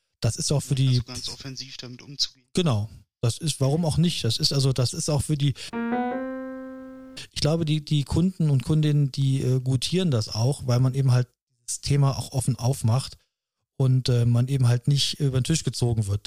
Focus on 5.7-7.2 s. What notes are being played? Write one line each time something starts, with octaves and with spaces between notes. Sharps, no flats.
A#3
B3
C4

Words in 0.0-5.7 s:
Das ist auch für die. Also ganz offensiv damit umzugehen. Genau. Das ist, warum auch nicht? Das ist also, das ist auch für die,